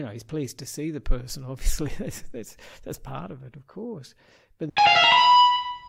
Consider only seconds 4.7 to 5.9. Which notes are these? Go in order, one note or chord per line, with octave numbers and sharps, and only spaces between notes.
G#5
F5
E5
A#5
B5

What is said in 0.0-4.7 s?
know, he's pleased to see the person. Obviously, that's that's that's part of it, of course. But